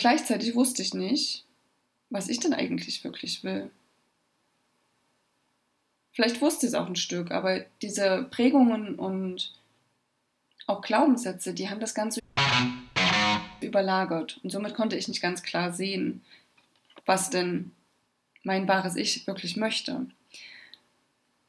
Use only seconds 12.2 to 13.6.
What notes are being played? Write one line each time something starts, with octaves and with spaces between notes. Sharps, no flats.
C#3
B2
F#2
G#2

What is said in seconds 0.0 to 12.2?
gleichzeitig wusste ich nicht, was ich denn eigentlich wirklich will. Vielleicht wusste es auch ein Stück, aber diese Prägungen und auch Glaubenssätze, die haben das Ganze